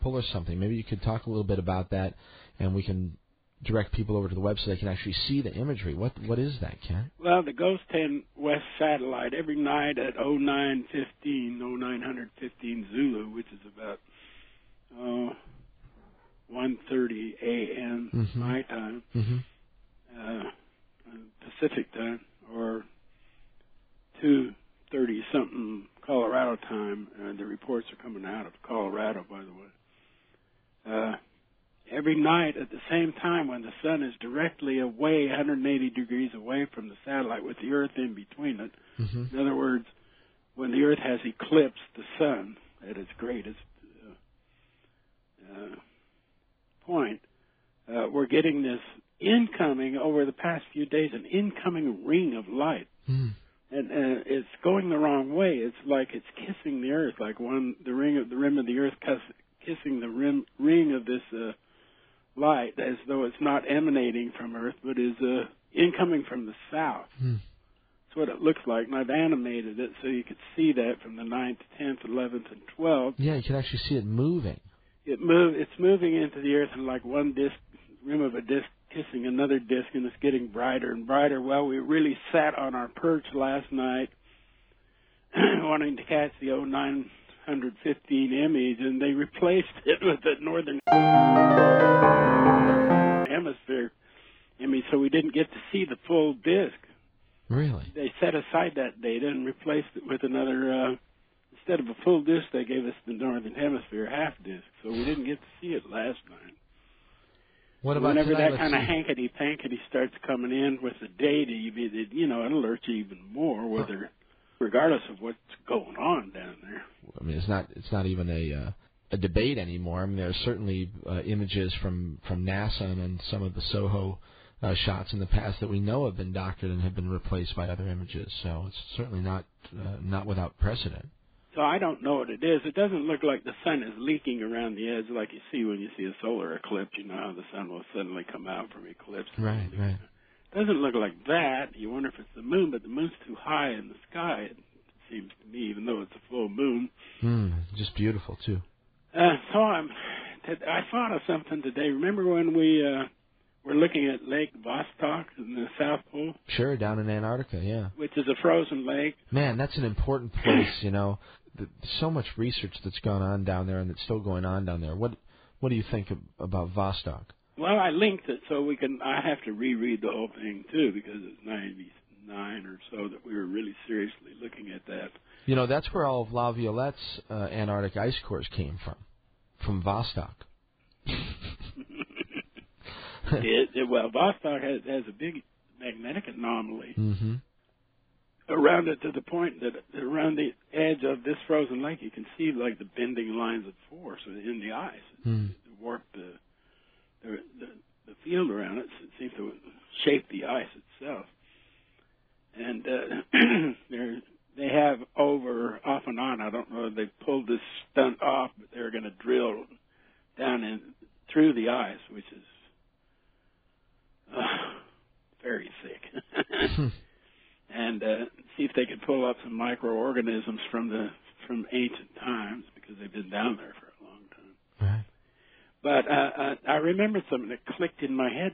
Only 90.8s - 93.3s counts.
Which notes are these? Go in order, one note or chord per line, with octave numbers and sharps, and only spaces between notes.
F5
D#3 G5
C3 F5
D#3 D#5
D5
D#3 C5
D#3 B4
D2
C3
D2
C4
F3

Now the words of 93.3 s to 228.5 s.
hemisphere image, so we didn't get to see the full disc Really? they set aside that data and replaced it with another. Uh, instead of a full disc, they gave us the northern hemisphere half disc, so we didn't get to see it last night. What about Whenever tonight? that kind of hankety pankety starts coming in with the data, you, be- it, you know, it alerts you even more, whether, regardless of what's going on down there. I mean, it's not it's not even a uh, a debate anymore. I mean, there's certainly uh, images from from NASA and some of the Soho uh, shots in the past that we know have been doctored and have been replaced by other images. So it's certainly not uh, not without precedent. So I don't know what it is. It doesn't look like the sun is leaking around the edge like you see when you see a solar eclipse. You know how the sun will suddenly come out from eclipse. Right, right. doesn't look like that. You wonder if it's the moon, but the moon's too high in the sky. It seems to me, even though it's a full moon. Mm, just beautiful too. Uh, so I'm. I thought of something today. Remember when we uh, were looking at Lake Vostok in the South Pole, Sure, down in Antarctica, yeah. which is a frozen lake? Man, that's an important place. You know, the, so much research that's gone on down there and that's still going on down there. What what do you think of, about Vostok? Well, I linked it so we can. I have to reread the whole thing too because it's ninety nine or so that we were really seriously looking at that. You know, that's where all of LaViolette's uh, Antarctic ice cores came from, from Vostok. it, it, well, Vostok has, has a big, magnetic anomaly Mm-hmm. around it to the point that around the edge of this frozen lake you can see like the bending lines of force in the ice to warp the the, the the field around it. It seems to shape the ice itself. And uh, they're they have over off and on. I don't know if they pulled this stunt off, but they're going to drill down in through the ice, which is uh, very thick. and uh, see if they could pull up some microorganisms from the from ancient times because they've been down there for a long time. Right. But uh, uh, I remembered something that clicked in my head